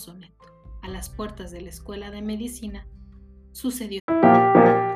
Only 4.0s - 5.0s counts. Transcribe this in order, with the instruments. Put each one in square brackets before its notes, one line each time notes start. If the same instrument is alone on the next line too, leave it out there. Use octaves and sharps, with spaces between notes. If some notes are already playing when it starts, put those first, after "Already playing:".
[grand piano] E4
A#2 F3 A#3 G4
A#2 F3 A#3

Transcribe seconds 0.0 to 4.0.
soneto. A las puertas de la escuela de medicina sucedió